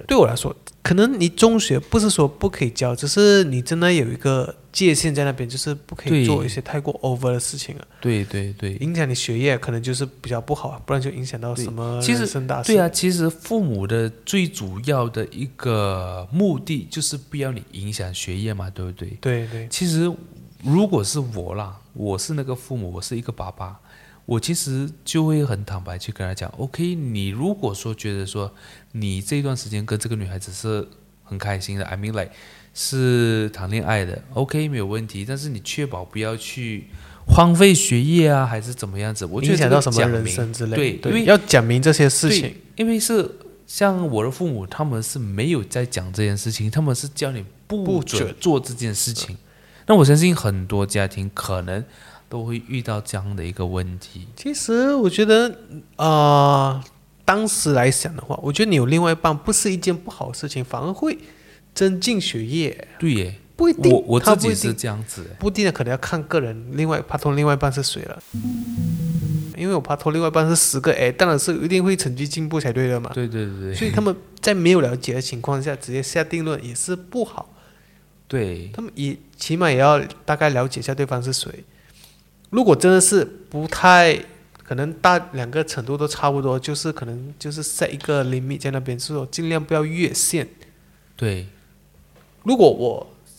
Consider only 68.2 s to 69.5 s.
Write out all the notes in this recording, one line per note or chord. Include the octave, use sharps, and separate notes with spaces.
G#2 A#3
B3
A#3
G#2 E3
E3
E3
G#2 D#3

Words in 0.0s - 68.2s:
对我来说。可能你中学不是说不可以教，只是你真的有一个界限在那边，就是不可以做一些太过 over 的事情啊。对对对，影响你学业可能就是比较不好啊，不然就影响到什么人生大事。对啊，其实父母的最主要的一个目的就是不要你影响学业嘛，对不对？对对。其实如果是我啦，我是那个父母，我是一个爸爸。我其实就会很坦白去跟他讲，OK，你如果说觉得说 你这段时间跟这个女孩子是 很开心的，I mean like 是谈恋爱的，OK 没有问题，但是你确保不要去 荒废学业啊，还是怎么样子？我影响到什么人生之类？对，因为要讲明这些事情，因为是像我的父母，他们是没有在讲这件事情，他们是叫你不准做这件事情。那我相信很多家庭可能。都会遇到这样的一个问题。其实我觉得，啊，当时来想的话，我觉得你有另外一半不是一件不好的事情，反而会增进学业。对耶，不一定。我我自己是这样子，不一定的，可能要看个人。另外，帕托另外一半是谁了？